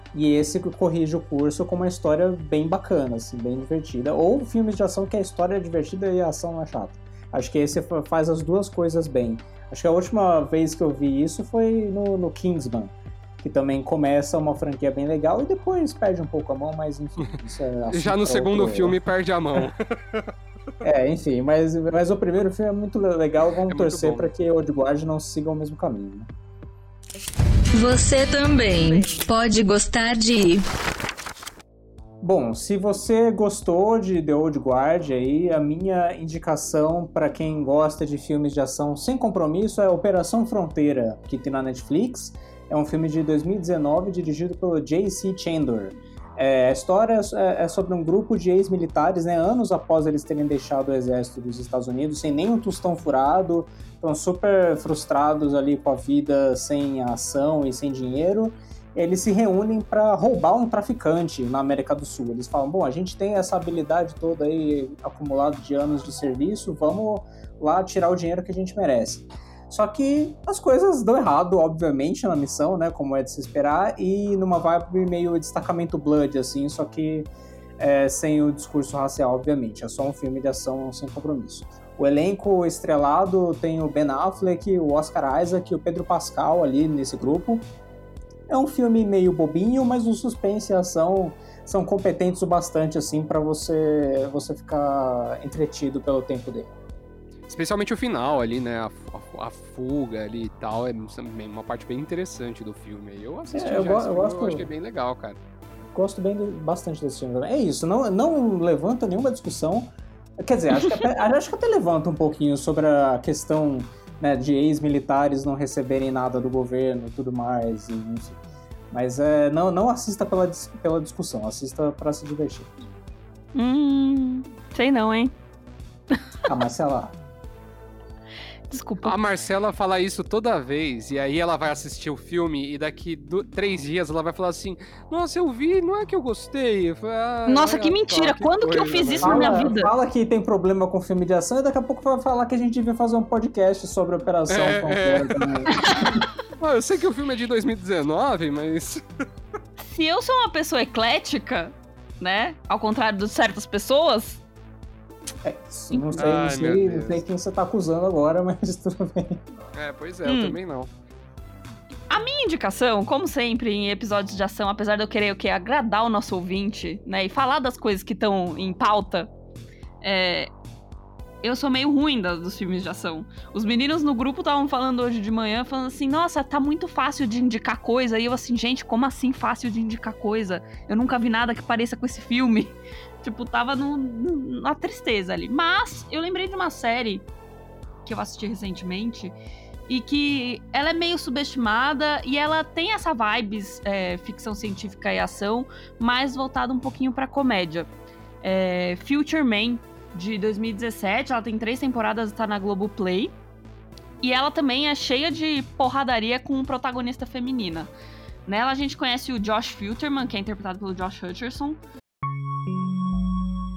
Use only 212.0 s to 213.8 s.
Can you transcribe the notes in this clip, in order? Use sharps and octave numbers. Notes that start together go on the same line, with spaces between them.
C#3 C#6
F#3
G#1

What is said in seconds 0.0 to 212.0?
E esse corrige o curso com uma história bem bacana, assim, bem divertida. Ou filmes de ação que a história é divertida e a ação é chata. Acho que esse fa- faz as duas coisas bem. Acho que a última vez que eu vi isso foi no, no Kingsman, que também começa uma franquia bem legal e depois perde um pouco a mão, mas enfim. É Já no segundo filme perde a mão. É, enfim, mas, mas o primeiro filme é muito legal. Vamos muito torcer para que Old Guard não siga o mesmo caminho. né? Você também pode gostar de Bom, se você gostou de The Old Guard aí, a minha indicação para quem gosta de filmes de ação sem compromisso é Operação Fronteira, que tem na Netflix. É um filme de 2019 dirigido pelo J.C. Chandler. É, a história é, é sobre um grupo de ex-militares, né, anos após eles terem deixado o exército dos Estados Unidos, sem nenhum tostão furado, estão super frustrados ali com a vida sem ação e sem dinheiro. Eles se reúnem para roubar um traficante na América do Sul. Eles falam: bom, a gente tem essa habilidade toda aí acumulada de anos de serviço, vamos lá tirar o dinheiro que a gente merece. Só que as coisas dão errado, obviamente, na missão, né? Como é de se esperar, e numa vibe meio destacamento Blood, assim, só que é, sem o discurso racial, obviamente. É só um filme de ação sem compromisso. O elenco estrelado tem o Ben Affleck, o Oscar Isaac e o Pedro Pascal ali nesse grupo. É um filme meio bobinho, mas o suspense e a ação são competentes o bastante assim para você você ficar entretido pelo tempo dele. Especialmente o final ali, né? A, a- a fuga ali e tal. É uma parte bem interessante do filme. Eu assisti É, eu já go- esse eu gosto- eu achei bem legal, cara. Gosto bem do- bastante desse filme também. É isso, não, não levanta nenhuma discussão. Quer dizer, acho que até, acho que até levanta um pouquinho sobre a questão né, de ex-militares não receberem nada do governo e tudo mais. E. Mas é, não, não assista pela, pela discussão, assista para se divertir. Hum. Sei não, hein? Ah, mas sei lá. Desculpa. A Marcela fala isso toda vez, e aí ela vai assistir o filme, e daqui do- três dias ela vai falar assim: Nossa, eu vi, não é que eu gostei. Eu falei, "Ah, Nossa, que mentira, quando que eu fiz né?" isso na minha Fala, vida? fala que tem problema com filme de ação e daqui a pouco vai falar que a gente devia fazer um podcast sobre a Operação É, também. Ah, eu sei que o filme é de 2019, mas. Se eu sou uma pessoa eclética, né? Ao contrário de certas pessoas, É, não sei, Ai, não, sei, não sei quem você tá acusando agora, mas tudo bem. É, pois é, Hum. eu também não. minha indicação, como sempre em episódios de ação, apesar de eu querer o quê? agradar o nosso ouvinte, né? E falar das coisas que estão em pauta, é, eu sou meio ruim da, dos filmes de ação. Os meninos no grupo estavam falando hoje de manhã, falando assim, nossa, tá muito fácil de indicar coisa. E eu assim, gente, como assim fácil de indicar coisa? Eu nunca vi nada que pareça com esse filme. Tipo, tava no, no, na tristeza ali. Mas eu lembrei de uma série que eu assisti recentemente e que ela é meio subestimada e ela tem essa vibes é, ficção científica e ação, mais voltada um pouquinho pra comédia. É, Future Man, de 2017, ela tem três temporadas, está na Globoplay. E ela também é cheia de porradaria com protagonista feminina. Nela a gente conhece o Josh Filterman, que é interpretado pelo Josh Hutcherson.